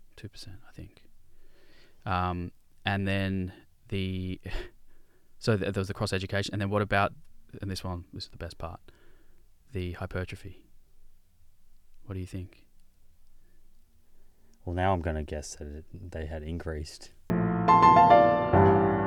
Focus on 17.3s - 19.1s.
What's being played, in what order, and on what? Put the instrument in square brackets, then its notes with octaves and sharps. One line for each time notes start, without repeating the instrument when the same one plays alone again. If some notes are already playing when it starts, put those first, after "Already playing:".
Already playing: [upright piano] A#1 A2 F3
A5 C6
A5 C6
F5 A5
D5 F5
A1 G2 E3 G3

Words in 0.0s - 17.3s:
Two percent, I think. Um, and then the so there was the cross education, and then what about and this one? This is the best part. The hypertrophy. What do you think? Well, now I'm going to guess that it, they had increased